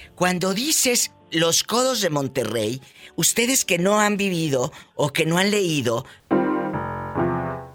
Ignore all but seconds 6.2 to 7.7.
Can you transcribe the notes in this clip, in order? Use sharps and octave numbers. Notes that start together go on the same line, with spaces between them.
D#3 G3 C4 F4
F1
E2 C3 F3